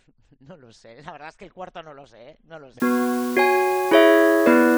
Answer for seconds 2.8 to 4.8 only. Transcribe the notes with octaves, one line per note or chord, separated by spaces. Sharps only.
B3 F#4 B4
F#4 C#5 G#5
E4 G#4 C#5 E5
B3 E4 B4 D5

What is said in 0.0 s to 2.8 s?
no lo sé, la verdad es que el cuarto no lo sé, ¿eh? no lo sé.